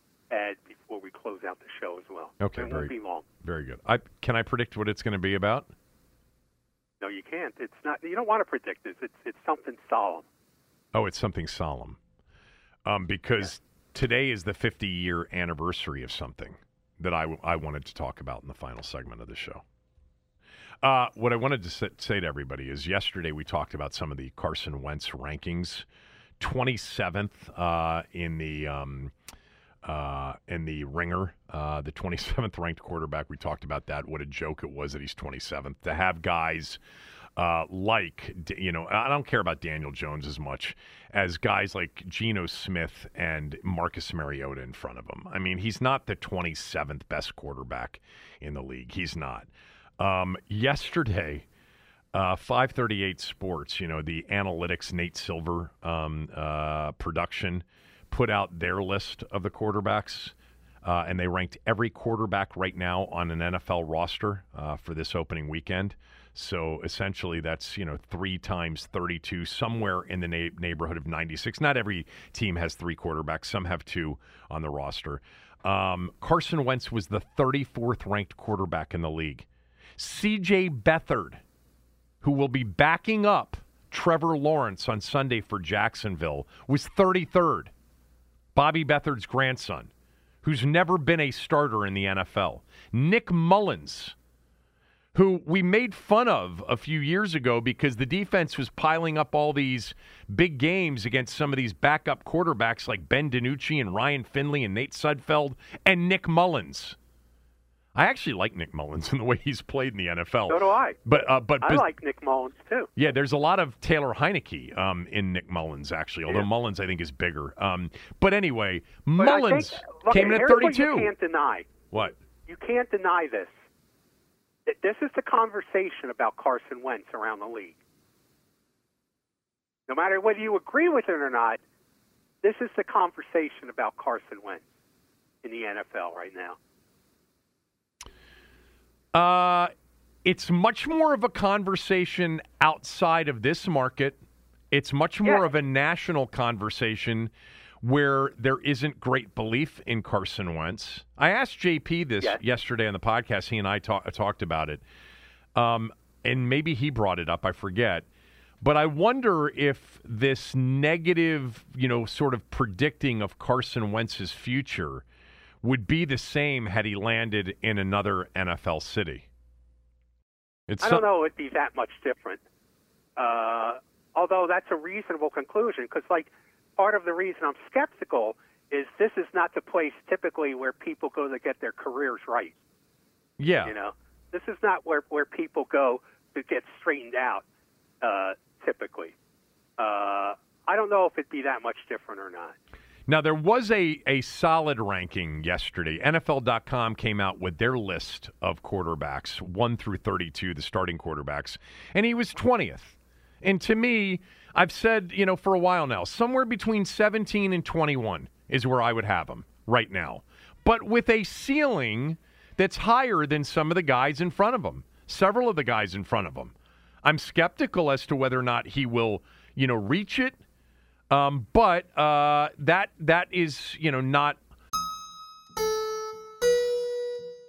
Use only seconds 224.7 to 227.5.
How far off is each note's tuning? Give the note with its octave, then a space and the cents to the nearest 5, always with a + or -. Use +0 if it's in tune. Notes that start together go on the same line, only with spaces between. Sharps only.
D#6 +40
A4 -20
B4 -30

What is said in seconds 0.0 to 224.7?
add before we close out the show as well. Okay, it very- won't be long. Very good. I, can I predict what it's going to be about? No, you can't. It's not. You don't want to predict this. It's it's something solemn. Oh, it's something solemn. Um, because today is the 50 year anniversary of something that I, I wanted to talk about in the final segment of the show. Uh, what I wanted to say, say to everybody is yesterday we talked about some of the Carson Wentz rankings. 27th uh, in the um, uh, in the ringer, uh, the 27th ranked quarterback. We talked about that. What a joke it was that he's 27th. To have guys uh, like, you know, I don't care about Daniel Jones as much as guys like Geno Smith and Marcus Mariota in front of him. I mean, he's not the 27th best quarterback in the league. He's not. Um, yesterday, uh, 538 Sports, you know, the analytics Nate Silver um, uh, production, put out their list of the quarterbacks. Uh, and they ranked every quarterback right now on an NFL roster uh, for this opening weekend. So essentially, that's you know three times 32, somewhere in the na- neighborhood of 96. Not every team has three quarterbacks; some have two on the roster. Um, Carson Wentz was the 34th ranked quarterback in the league. C.J. Beathard, who will be backing up Trevor Lawrence on Sunday for Jacksonville, was 33rd. Bobby Beathard's grandson, who's never been a starter in the NFL. Nick Mullens, who we made fun of a few years ago because the defense was piling up all these big games against some of these backup quarterbacks like Ben DiNucci and Ryan Finley and Nate Sudfeld and Nick Mullens. I actually like Nick Mullens and the way he's played in the NFL. So do I. But uh, but I like Nick Mullens too. Yeah, there's a lot of Taylor Heinicke um, in Nick Mullens actually. Although yeah. Mullens I think is bigger. Um, but anyway, but Mullens think, look, came in at 32. you can't deny. What? You can't deny this this is the conversation about Carson Wentz around the league. No matter whether you agree with it or not, this is the conversation about Carson Wentz in the NFL right now. Uh, it's much more of a conversation outside of this market. It's much more yeah. of a national conversation where there isn't great belief in Carson Wentz. I asked JP this yes. yesterday on the podcast. He and I talk, talked about it. Um, and maybe he brought it up, I forget. But I wonder if this negative, you know, sort of predicting of Carson Wentz's future would be the same had he landed in another NFL city. It's I don't know it'd be that much different. Uh, although that's a reasonable conclusion because, like, part of the reason I'm skeptical is this is not the place typically where people go to get their careers right. Yeah. You know, this is not where, where people go to get straightened out uh, typically. Uh, I don't know if it'd be that much different or not. Now, there was a, a solid ranking yesterday. NFL.com came out with their list of quarterbacks, 1 through 32, the starting quarterbacks, and he was 20th. And to me, I've said, you know, for a while now, somewhere between 17 and 21 is where I would have him right now. But with a ceiling that's higher than some of the guys in front of him, several of the guys in front of him. I'm skeptical as to whether or not he will, you know, reach it. Um, but uh, that that is, you know, not